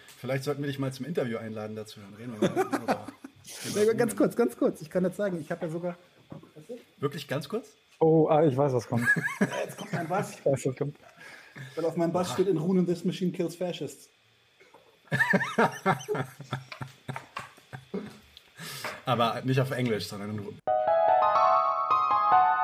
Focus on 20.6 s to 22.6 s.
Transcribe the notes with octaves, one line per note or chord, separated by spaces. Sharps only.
D#5 F#5
E5 G#5
F#5 A5
C6 D#6
C#6 E6
C6 D#6
G#5 C6
F#5 A5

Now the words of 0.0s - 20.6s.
vielleicht sollten wir dich mal zum Interview einladen dazu. Dann reden wir mal. ja, ganz kurz, ganz kurz. Ich kann jetzt sagen, ich habe ja sogar. Wirklich ganz kurz? Oh, ah, ich weiß, was kommt. Jetzt kommt ein was? Ich weiß, was kommt. Weil auf meinem Bass steht in Runen This Machine Kills Fascists. Aber nicht auf Englisch, sondern